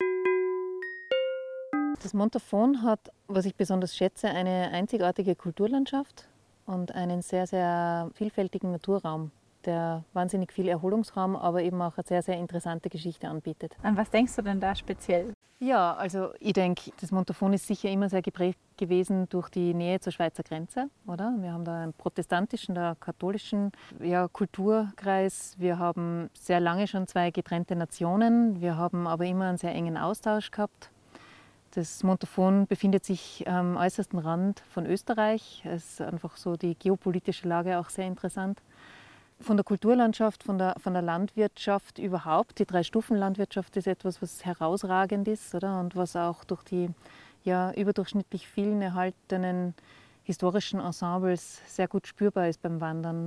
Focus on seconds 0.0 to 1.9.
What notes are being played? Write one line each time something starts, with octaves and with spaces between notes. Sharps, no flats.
F#4
F#4
A#6
C5
D4